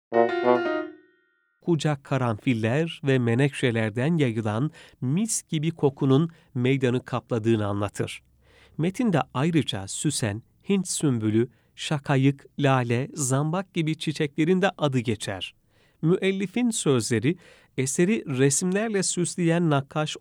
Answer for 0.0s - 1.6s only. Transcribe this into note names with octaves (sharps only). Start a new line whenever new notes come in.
A#2 F#4
F4
B2 F4
F4
D#4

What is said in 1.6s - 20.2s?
kucak karanfiller ve menekşelerden yayılan mis gibi kokunun meydanı kapladığını anlatır. Metinde ayrıca süsen, Hint sümbülü, şakayık, lale, zambak gibi çiçeklerin de adı geçer. Müellifin sözleri eseri resimlerle süsleyen nakkaş